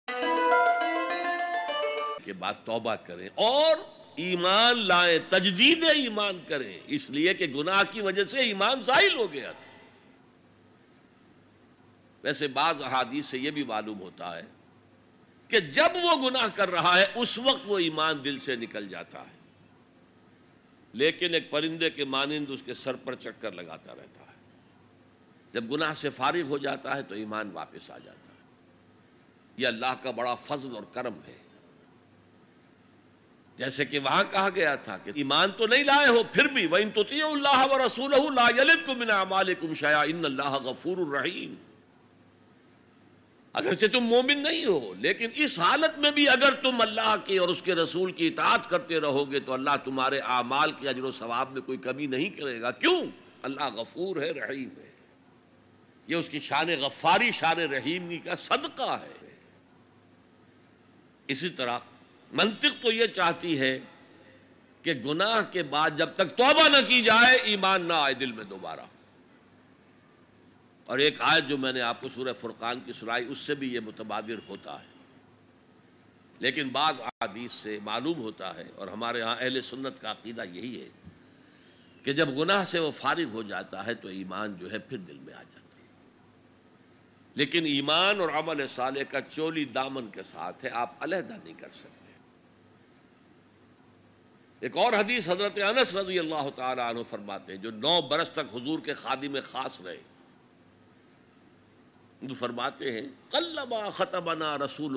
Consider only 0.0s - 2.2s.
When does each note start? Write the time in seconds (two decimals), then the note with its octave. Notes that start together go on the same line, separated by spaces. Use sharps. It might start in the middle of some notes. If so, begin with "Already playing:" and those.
0.08 B3
0.22 E4
0.37 B4
0.51 F5
0.66 F5
0.81 E4
0.95 C5
1.10 F4
1.24 F4
1.39 F4
1.54 A5
1.68 D5
1.82 A4
1.97 D5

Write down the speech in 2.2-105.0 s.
کے بعد توبہ کریں اور ایمان لائیں، تجدید ایمان کریں۔ اس لیے کہ گناہ کی وجہ سے ایمان ظاہر ہو گیا تھا۔ ویسے بعض احادیث سے یہ بھی معلوم ہوتا ہے کہ جب وہ گناہ کر رہا ہے، اس وقت وہ ایمان دل سے نکل جاتا ہے۔ لیکن ایک پرندے کے مانند اس کے سر پر چکر لگاتا رہتا ہے۔ جب گناہ سے فارغ ہو جاتا ہے تو ایمان واپس آ جاتا ہے۔ یہ اللہ کا بڑا فضل اور کرم ہے۔ جیسے کہ وہاں کہا گیا تھا کہ ایمان تو نہیں لائے ہو پھر بھی وَإِن تُطِيعُ اللَّهَ وَرَسُولَهُ لَا يَلِدْكُم مِّنْ أَعْمَالِكُمْ شَيْئًا إِنَّ اللَّهَ غَفُورٌ رَحِيمٌ۔ اگرچہ تم مومن نہیں ہو، لیکن اس حالت میں بھی اگر تم اللہ کی اور اس کے رسول کی اطاعت کرتے رہو گے تو اللہ تمہارے اعمال کے اجر و ثواب میں کوئی کمی نہیں کرے گا۔ کیوں؟ اللہ غفور ہے، رحیم ہے۔ یہ اس کی شان غفاری، شان رحیمی کا صدقہ ہے۔ اسی طرح منطق تو یہ چاہتی ہے کہ گناہ کے بعد جب تک توبہ نہ کی جائے، ایمان نہ آئے دل میں دوبارہ۔ اور ایک آیت جو میں نے آپ کو سورہ فرقان کی سنائی، اس سے بھی یہ متبادر ہوتا ہے۔ لیکن بعض احادیث سے معلوم ہوتا ہے، اور ہمارے ہاں اہل سنت کا عقیدہ یہی ہے کہ جب گناہ سے وہ فارغ ہو جاتا ہے تو ایمان جو ہے پھر دل میں آ جاتا ہے۔ لیکن ایمان اور عمل صالح کا چولی دامن کے ساتھ ہے، آپ علیحدہ نہیں کر سکتے۔ ایک اور حدیث حضرت انس رضی اللہ تعالی عنہ فرماتے ہیں، جو نو برس تک حضور کے خادم خاص رہے۔ جو فرماتے ہیں قلما خطبنا رسول